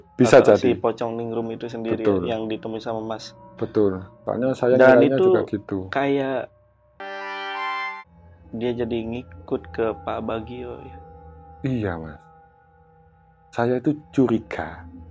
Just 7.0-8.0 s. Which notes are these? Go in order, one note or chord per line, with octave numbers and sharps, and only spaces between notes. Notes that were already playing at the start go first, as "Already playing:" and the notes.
Already playing: G3 D4 G4
G5 B5
A5 C6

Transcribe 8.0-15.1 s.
dia jadi ngikut ke Pak Bagio ya. Iya mas. Saya itu curiga